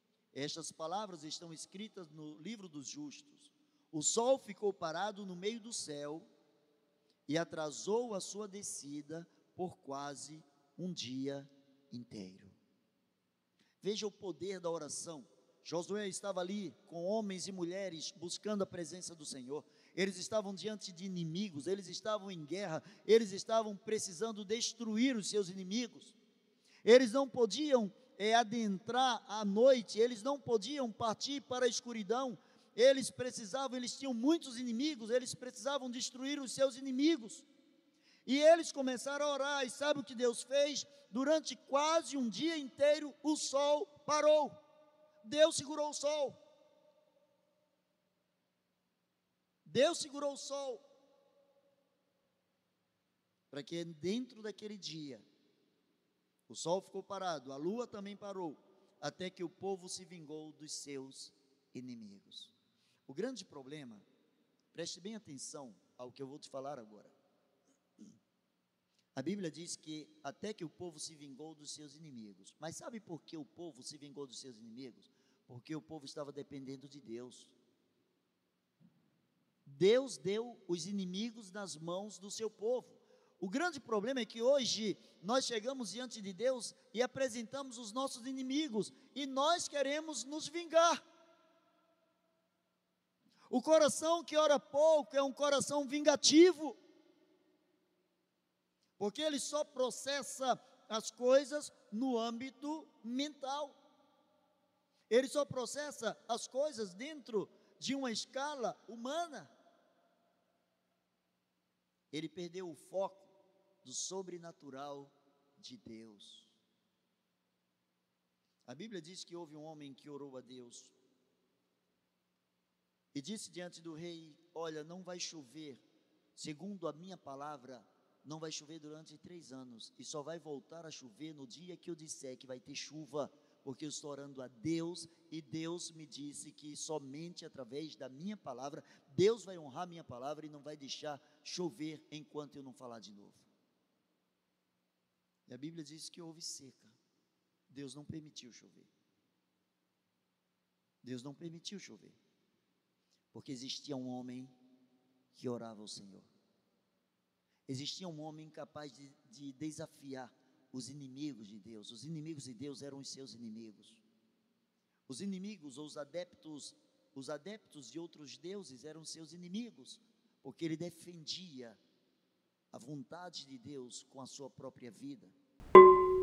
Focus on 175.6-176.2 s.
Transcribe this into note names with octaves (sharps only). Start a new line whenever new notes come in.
F#4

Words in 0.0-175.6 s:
Estas palavras estão escritas no livro dos justos. O sol ficou parado no meio do céu e atrasou a sua descida por quase um dia inteiro. Veja o poder da oração. Josué estava ali com homens e mulheres buscando a presença do Senhor. Eles estavam diante de inimigos, eles estavam em guerra, eles estavam precisando destruir os seus inimigos. Eles não podiam é, adentrar à noite, eles não podiam partir para a escuridão, eles precisavam, eles tinham muitos inimigos, eles precisavam destruir os seus inimigos. E eles começaram a orar, e sabe o que Deus fez? Durante quase um dia inteiro, o sol parou. Deus segurou o sol. Deus segurou o sol. Para que dentro daquele dia, o sol ficou parado, a lua também parou, até que o povo se vingou dos seus inimigos. O grande problema, preste bem atenção ao que eu vou te falar agora. A Bíblia diz que até que o povo se vingou dos seus inimigos. Mas sabe por que o povo se vingou dos seus inimigos? Porque o povo estava dependendo de Deus. Deus deu os inimigos nas mãos do seu povo. O grande problema é que hoje nós chegamos diante de Deus e apresentamos os nossos inimigos e nós queremos nos vingar. O coração que ora pouco é um coração vingativo, porque ele só processa as coisas no âmbito mental. Ele só processa as coisas dentro de uma escala humana. Ele perdeu o foco do sobrenatural de Deus. A Bíblia diz que houve um homem que orou a Deus e disse diante do rei: Olha, não vai chover, segundo a minha palavra, não vai chover durante três anos, e só vai voltar a chover no dia que eu disser que vai ter chuva, porque eu estou orando a Deus, e Deus me disse que somente através da minha palavra, Deus vai honrar minha palavra e não vai deixar chover enquanto eu não falar de novo. E a Bíblia diz que houve seca, Deus não permitiu chover. Deus não permitiu chover porque existia um homem que orava ao Senhor. Existia um homem capaz de, de desafiar os inimigos de Deus. Os inimigos de Deus eram os seus inimigos. Os inimigos ou os adeptos, os adeptos de outros deuses eram seus inimigos, porque ele defendia a vontade de Deus com a sua própria vida.